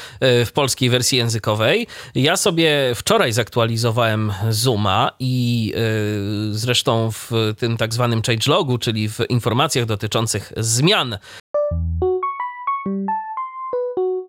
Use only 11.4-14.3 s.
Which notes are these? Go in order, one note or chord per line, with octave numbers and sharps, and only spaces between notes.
D5
E2
F#4
C#6
B5
C#6
G3
A5
C6
B4
F#4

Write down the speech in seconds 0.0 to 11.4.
w polskiej wersji językowej. Ja sobie wczoraj zaktualizowałem Zooma i zresztą w tym tak zwanym changelogu, czyli w informacjach dotyczących zmian